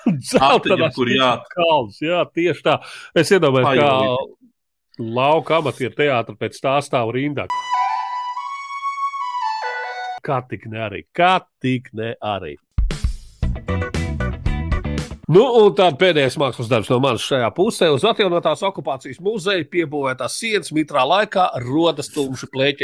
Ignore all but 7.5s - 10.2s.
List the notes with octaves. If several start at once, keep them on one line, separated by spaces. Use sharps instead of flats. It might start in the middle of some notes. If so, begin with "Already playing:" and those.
Already playing: B5
F#5
G5
A5
B5
C#6
B5
A5
B4
F#5